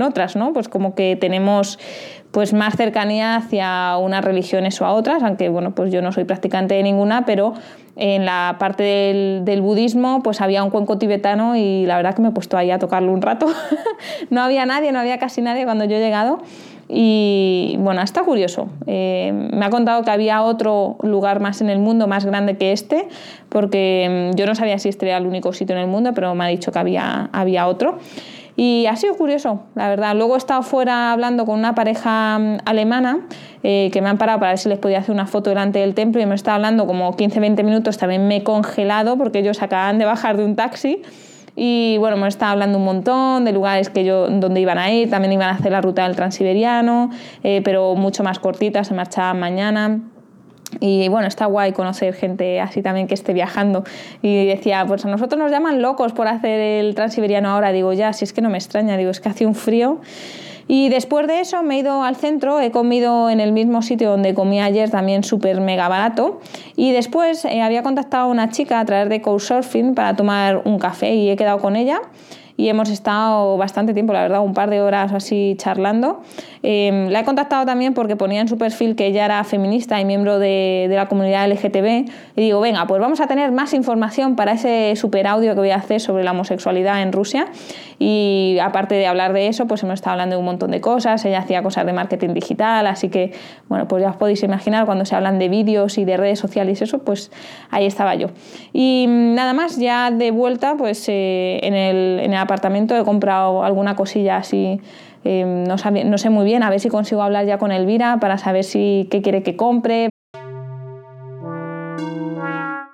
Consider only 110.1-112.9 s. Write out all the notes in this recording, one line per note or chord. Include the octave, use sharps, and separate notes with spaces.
C3
E3 D4
D#4
C#4